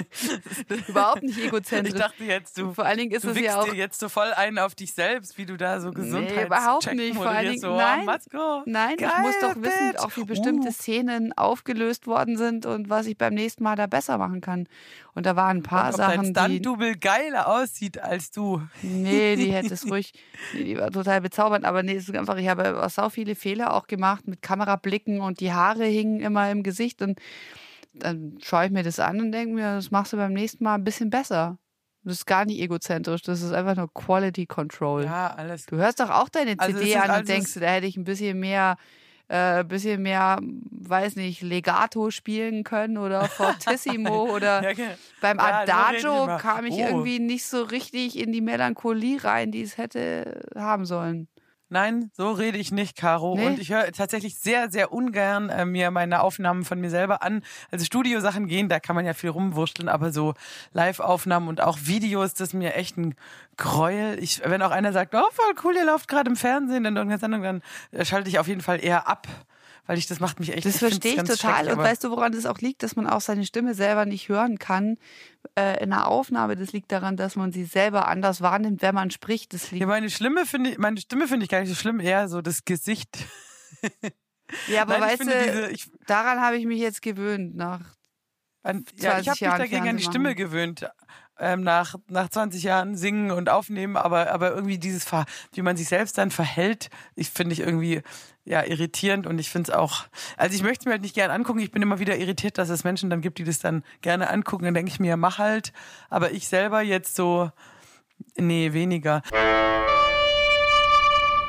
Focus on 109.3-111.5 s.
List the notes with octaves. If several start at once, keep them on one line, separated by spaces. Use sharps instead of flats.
A2
D5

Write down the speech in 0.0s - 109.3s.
Überhaupt nicht egozentrisch. Ich dachte jetzt, du, vor allen Dingen ist du es ja auch dir jetzt so voll ein auf dich selbst, wie du da so gesund nee, überhaupt nicht. Vor allen Dingen, so, nein, oh, nein Geil, ich muss doch wissen, auch wie bestimmte uh. Szenen aufgelöst worden sind und was ich beim nächsten Mal da besser machen kann. Und da waren ein paar und ob Sachen, dein Double geiler aussieht als du. Nee, die hätte es ruhig, nee, die war total bezaubernd, aber nee, es ist einfach, ich habe auch so viele Fehler auch gemacht mit Kamerablicken und die Haare hingen immer im Gesicht und dann schaue ich mir das an und denke mir, das machst du beim nächsten Mal ein bisschen besser. Das ist gar nicht egozentrisch, das ist einfach nur Quality Control. Ja, alles. Du hörst doch auch deine also CD an und denkst, da hätte ich ein bisschen mehr, äh, bisschen mehr, weiß nicht, Legato spielen können oder Fortissimo oder ja, okay. beim Adagio so kam ich oh. irgendwie nicht so richtig in die Melancholie rein, die es hätte haben sollen. Nein, so rede ich nicht, Caro. Nee? Und ich höre tatsächlich sehr, sehr ungern äh, mir meine Aufnahmen von mir selber an. Also Studiosachen gehen, da kann man ja viel rumwurschteln, aber so Live-Aufnahmen und auch Videos, das ist mir echt ein Gräuel. Ich, wenn auch einer sagt, oh, voll cool, ihr lauft gerade im Fernsehen in irgendeiner Sendung, dann schalte ich auf jeden Fall eher ab weil ich das macht mich echt. Das verstehe ich total. Und weißt du, woran das auch liegt, dass man auch seine Stimme selber nicht hören kann äh, in einer Aufnahme. Das liegt daran, dass man sie selber anders wahrnimmt, wenn man spricht. Das liegt. Ja, meine Stimme finde ich, meine Stimme finde ich gar nicht so schlimm, eher so das Gesicht. ja, aber Nein, weißt du, diese, ich, daran habe ich mich jetzt gewöhnt nach an, ja, ich habe mich dagegen an die Stimme gewöhnt, ähm, nach, nach 20 Jahren singen und aufnehmen, aber, aber irgendwie dieses, wie man sich selbst dann verhält, ich finde ich irgendwie ja irritierend und ich finde es auch, also ich möchte mir halt nicht gerne angucken, ich bin immer wieder irritiert, dass es Menschen dann gibt, die das dann gerne angucken, dann denke ich mir, mach halt, aber ich selber jetzt so, Nee, weniger.